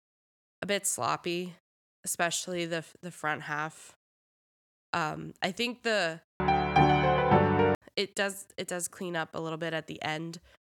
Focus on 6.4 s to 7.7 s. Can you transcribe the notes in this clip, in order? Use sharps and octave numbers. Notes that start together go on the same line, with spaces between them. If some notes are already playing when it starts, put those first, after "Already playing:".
Already playing: D2 D3 F#3
G5
D2 D3 F#3 G5
F#5
C5
B4
G2 D3 F#3 A4
A#4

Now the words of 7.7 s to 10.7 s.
it does it does clean up a little bit at the end